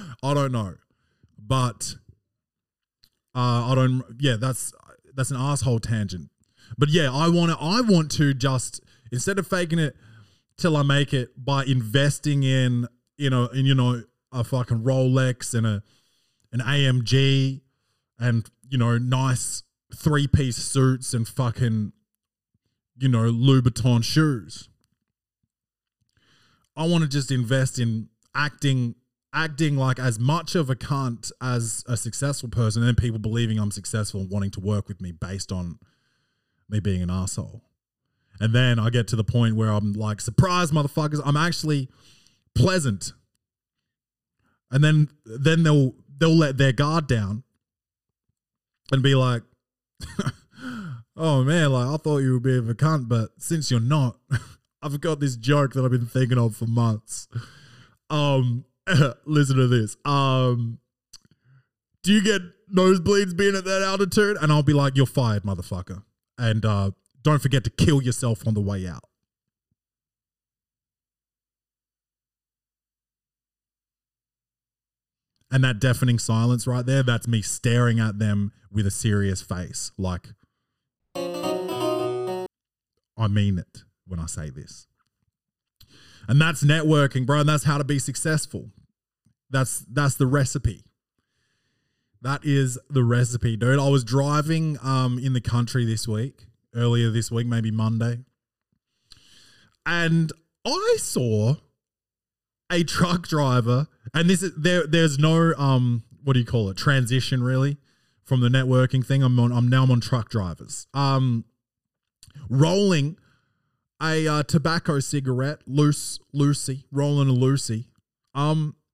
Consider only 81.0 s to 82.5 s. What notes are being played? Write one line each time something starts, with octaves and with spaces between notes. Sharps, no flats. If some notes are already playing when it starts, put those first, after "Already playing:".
F3 C#4
D4
F#3 C#4 D#4
B2 E4
D#4 F4
B2
F#3